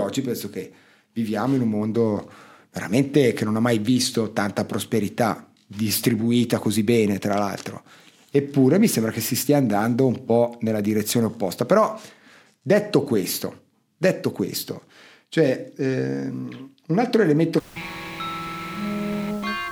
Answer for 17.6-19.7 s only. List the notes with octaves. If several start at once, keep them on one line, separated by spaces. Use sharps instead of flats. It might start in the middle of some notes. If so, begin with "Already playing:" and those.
E3 F#3
E6
G#3
F4 C#6 G6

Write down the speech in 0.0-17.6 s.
oggi penso che viviamo in un mondo veramente che non ha mai visto tanta prosperità distribuita così bene, tra l'altro eppure mi sembra che si stia andando un po' nella direzione opposta. Però detto questo, detto questo, cioè ehm, un altro elemento